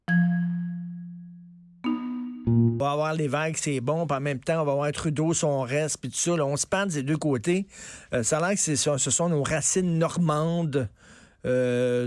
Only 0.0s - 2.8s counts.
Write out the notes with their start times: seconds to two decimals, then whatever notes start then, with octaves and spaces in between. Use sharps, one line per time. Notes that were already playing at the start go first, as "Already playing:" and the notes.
0.08 F3 G#6
1.84 B3 D#4
2.47 A#2